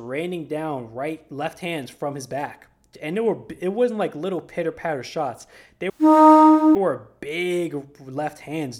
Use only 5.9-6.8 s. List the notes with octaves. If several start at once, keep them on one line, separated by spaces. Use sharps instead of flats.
D#4